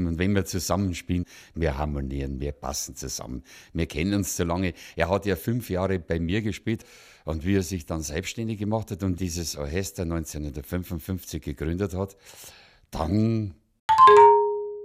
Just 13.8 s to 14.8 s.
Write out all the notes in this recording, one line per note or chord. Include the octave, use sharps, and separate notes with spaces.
A5
C6
G#4
A#5